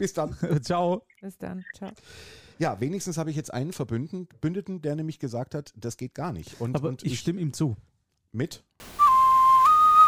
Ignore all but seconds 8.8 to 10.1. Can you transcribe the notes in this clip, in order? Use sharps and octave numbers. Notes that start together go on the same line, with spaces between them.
D6
C6
D#6